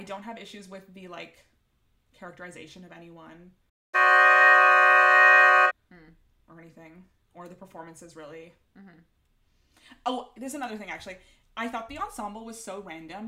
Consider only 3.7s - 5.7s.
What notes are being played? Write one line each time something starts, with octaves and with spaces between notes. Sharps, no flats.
F#4 C5 D5 D#5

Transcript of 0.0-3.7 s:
don't have issues with the like characterization of anyone